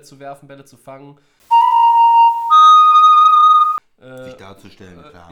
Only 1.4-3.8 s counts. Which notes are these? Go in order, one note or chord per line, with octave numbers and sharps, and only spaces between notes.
A#5
B5
A#5
D#6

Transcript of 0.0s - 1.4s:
zu werfen, Bälle zu fangen.